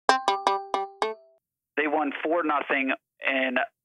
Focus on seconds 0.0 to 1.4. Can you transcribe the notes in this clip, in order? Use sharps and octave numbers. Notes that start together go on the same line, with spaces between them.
C4
G3
G3
G3
A3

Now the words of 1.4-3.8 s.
they won four nothing, and